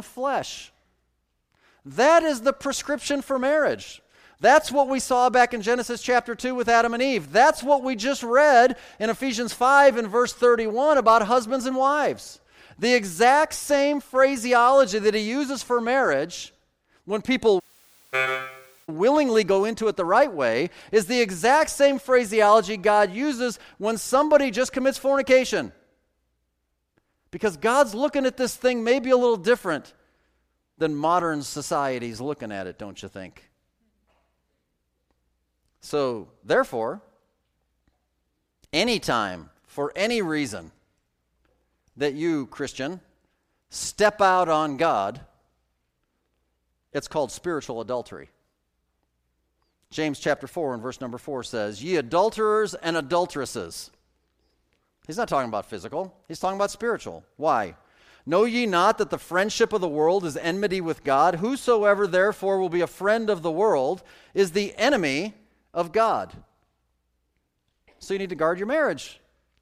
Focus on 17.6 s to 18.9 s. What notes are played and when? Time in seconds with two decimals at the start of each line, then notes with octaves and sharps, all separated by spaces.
18.13 C3
18.27 C3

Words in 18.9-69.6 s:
willingly go into it the right way is the exact same phraseology God uses when somebody just commits fornication. Because God's looking at this thing maybe a little different than modern society's looking at it, don't you think? So, therefore, anytime, for any reason, that you, Christian, step out on God, it's called spiritual adultery. James chapter 4 and verse number 4 says, Ye adulterers and adulteresses. He's not talking about physical, he's talking about spiritual. Why? Know ye not that the friendship of the world is enmity with God? Whosoever therefore will be a friend of the world is the enemy of God. So you need to guard your marriage